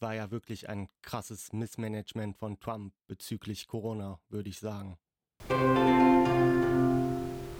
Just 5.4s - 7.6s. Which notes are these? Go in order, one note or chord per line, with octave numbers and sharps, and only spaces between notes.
C3 G4 C5
F4 A4
C4
F4
C3 F4
C3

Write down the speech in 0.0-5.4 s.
war ja wirklich ein krasses Missmanagement von Trump bezüglich Corona, würde ich sagen.